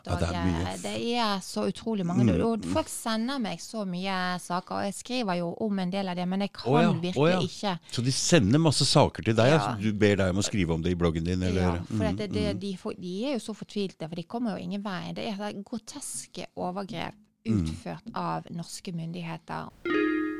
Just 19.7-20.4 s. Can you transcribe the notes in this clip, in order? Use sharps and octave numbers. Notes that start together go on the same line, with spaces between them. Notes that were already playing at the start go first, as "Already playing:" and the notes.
D#4 F4 G#4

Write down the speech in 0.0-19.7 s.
Ja, det er mye. eh, det er så utrolig mange. Mm. Og folk sender meg så mye saker, og jeg skriver jo om en del av det, men jeg kan oh, ja, virkelig oh, ja. ikke. Så de sender masse saker til deg, Ja. altså, du ber deg om å skrive om det i bloggen din? Eller? Ja, for Mm, det, det, de, de er jo så fortvilte, for de kommer jo ingen vei. Det er et groteske overgrep Mm. Utført av norske myndigheter.